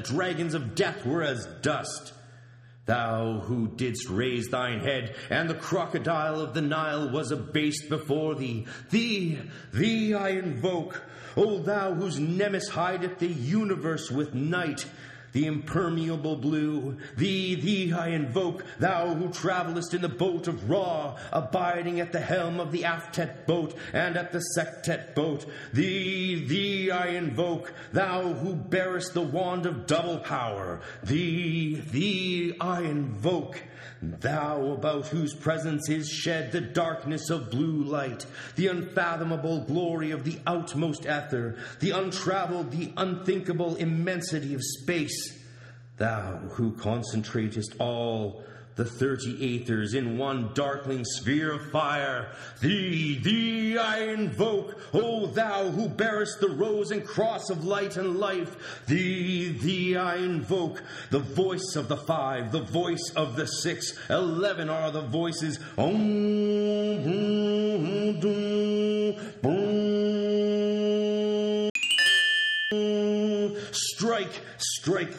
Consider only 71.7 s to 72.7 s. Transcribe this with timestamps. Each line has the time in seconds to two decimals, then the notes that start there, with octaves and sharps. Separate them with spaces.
71.75 D#7
71.83 F7
71.91 F#7
71.98 A6
72.06 G7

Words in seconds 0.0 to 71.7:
dragons of death were as dust. Thou who didst raise thine head, and the crocodile of the Nile was abased before thee. Thee, thee I invoke, O thou whose nemesis hideth the universe with night, the impermeable blue. Thee, thee I invoke, thou who travellest in the boat of Ra, abiding at the helm of the Aftet boat and at the Sektet boat. Thee, thee I invoke, thou who bearest the wand of double power. Thee, thee I invoke, thou about whose presence is shed the darkness of blue light, the unfathomable glory of the outmost ether, the untraveled, the unthinkable immensity of space. Thou who concentratest all the thirty aethers in one darkling sphere of fire. Thee, thee I invoke, O thou who bearest the rose and cross of light and life. Thee, thee I invoke, the voice of the five, the voice of the six, eleven are the voices. Strike,